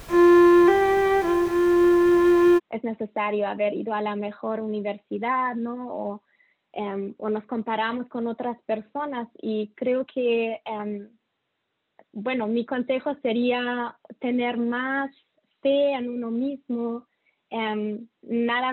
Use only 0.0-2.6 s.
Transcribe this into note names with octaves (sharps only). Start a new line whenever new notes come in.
F4
G4
F4
F4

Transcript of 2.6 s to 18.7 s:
es necesario haber ido a la mejor universidad, ¿no? O, em, o nos comparamos con otras personas y creo que, em, bueno, mi consejo sería tener más fe en uno mismo, nada